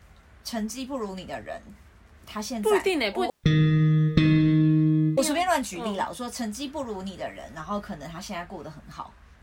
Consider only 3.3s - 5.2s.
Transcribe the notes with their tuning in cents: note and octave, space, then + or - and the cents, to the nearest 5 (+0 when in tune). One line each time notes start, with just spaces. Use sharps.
D#3 -5
D#3 +0